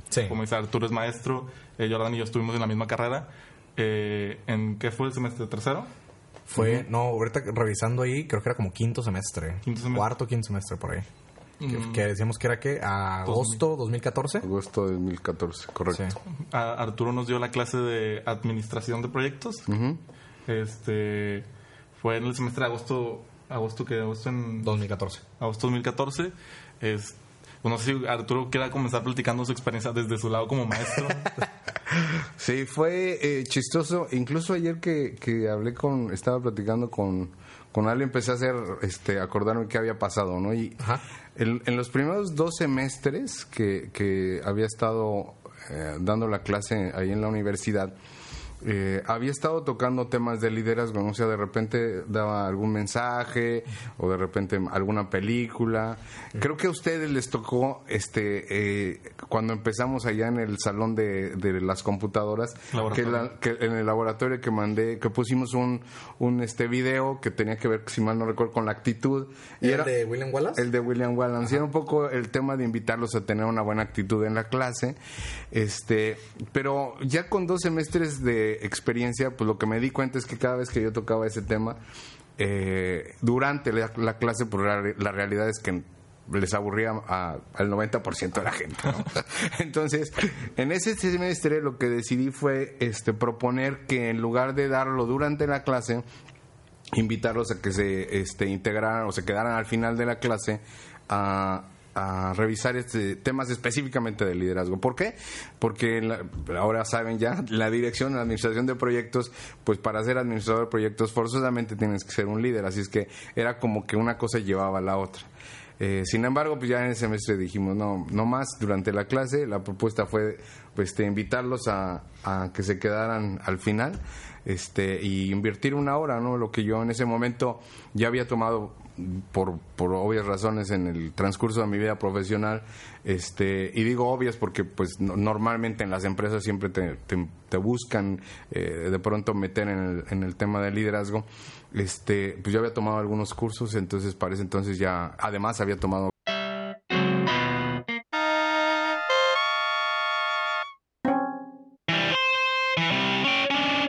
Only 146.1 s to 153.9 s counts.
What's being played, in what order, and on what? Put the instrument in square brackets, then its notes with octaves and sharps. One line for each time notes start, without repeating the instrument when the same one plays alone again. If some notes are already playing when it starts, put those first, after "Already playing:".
[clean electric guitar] G3 E5
C#3 F#3 G#3 C4 F#4
D#2 B2 B3 F4 D#5 B5
A#3
[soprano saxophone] D#4 [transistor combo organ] D#5 F5 A5
[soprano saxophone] C5
C#6
[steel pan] C4 C#4
[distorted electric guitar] E3 G3
C5 C6
E3
C3 G3
C#4 G5
C#4 D4